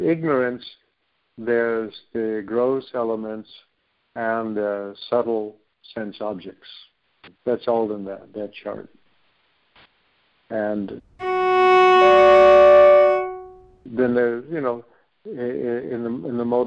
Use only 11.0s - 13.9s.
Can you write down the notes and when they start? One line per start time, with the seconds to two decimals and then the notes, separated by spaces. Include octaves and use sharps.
11.24 F#4
12.03 D5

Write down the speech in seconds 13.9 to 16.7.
then there's, you know, in the in the mode